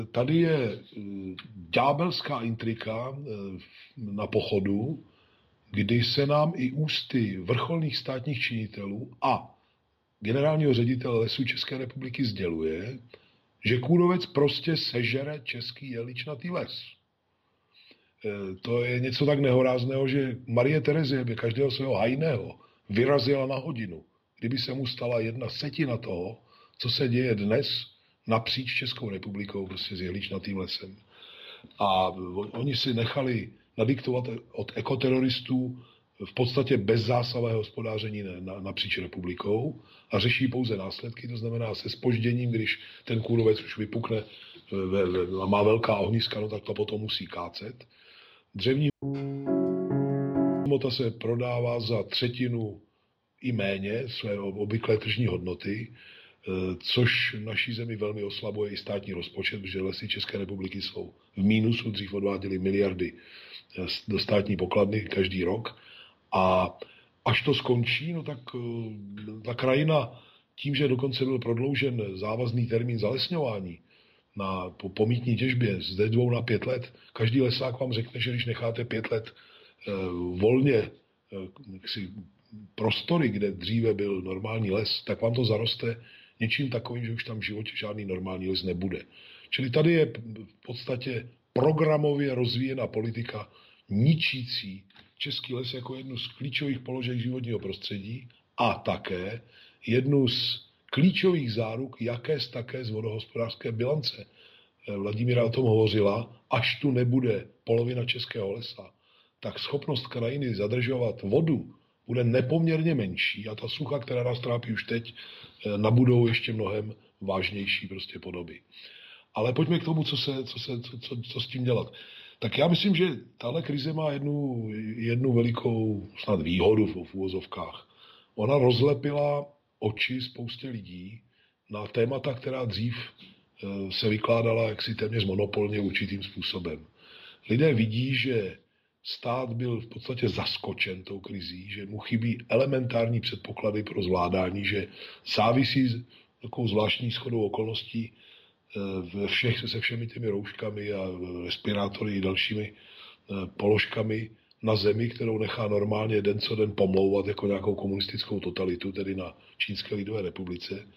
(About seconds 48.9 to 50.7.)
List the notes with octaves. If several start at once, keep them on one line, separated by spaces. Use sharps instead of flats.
C#3
F#3 C#4 E4
C#3
F#3 C#4 E4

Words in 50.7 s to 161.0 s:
hmota se prodává za třetinu i méně své obvyklé tržní hodnoty, e, což naší zemi velmi oslabuje i státní rozpočet, protože lesy České republiky jsou v mínusu, dřív odváděly miliardy do státní pokladny každý rok. A až to skončí, no tak eh, ta krajina tím, že dokonce byl prodloužen závazný termín zalesňování na po pomítní těžbě z dvou na pět let, každý lesák vám řekne, že když necháte pět let eh, volně eh, prostory, kde dříve byl normální les, tak vám to zaroste něčím takovým, že už tam v životě žádný normální les nebude. Čili tady je v podstatě programově rozvíjená politika ničící český les jako jednu z klíčových položek životního prostředí a také jednu z klíčových záruk, jaké z také z vodohospodářské bilance. Vladimíra o tom hovořila, až tu nebude polovina českého lesa, tak schopnost krajiny zadržovat vodu bude nepoměrně menší a ta sucha, která nás trápí už teď, eh, nabudou ještě mnohem vážnější prostě podoby. Ale pojďme k tomu, co, se, co, se, co, co, co s tím dělat. Tak já myslím, že tahle krize má jednu, jednu velikou snad výhodu v, v úvozovkách. Ona rozlepila oči spoustě lidí na témata, která dřív e, se vykládala jaksi téměř monopolně určitým způsobem. Lidé vidí, že stát byl v podstatě zaskočen tou krizí, že mu chybí elementární předpoklady pro zvládání, že závisí s takovou zvláštní schodou okolností ve všech, se všemi těmi rouškami a respirátory i dalšími eh, položkami na zemi, kterou nechá normálně den co den pomlouvat jako nějakou komunistickou totalitu, tedy na Čínské lidové republice,